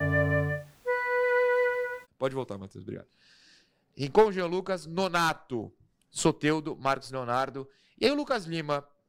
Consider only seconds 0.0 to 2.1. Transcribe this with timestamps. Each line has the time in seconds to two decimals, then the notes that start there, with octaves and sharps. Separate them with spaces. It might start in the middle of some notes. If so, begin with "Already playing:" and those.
Already playing: F#2 D3 D5
0.86 B4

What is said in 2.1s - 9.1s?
Pode voltar, Matheus. Obrigado. Rincon, Jean Lucas, Nonato, Soteudo, Marcos Leonardo. E aí o Lucas Lima